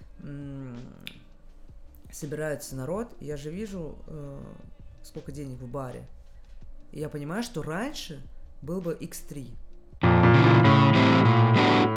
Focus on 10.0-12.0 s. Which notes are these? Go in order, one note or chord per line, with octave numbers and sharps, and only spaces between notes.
F2 A#2
A#2
C#3 E3
A#2
A2 C#3
E3 G3 C4
A#2
G3 B3 D4 F#4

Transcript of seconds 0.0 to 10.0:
м- собирается народ, я же вижу, э, сколько денег в баре. И я понимаю, что раньше был бы X3.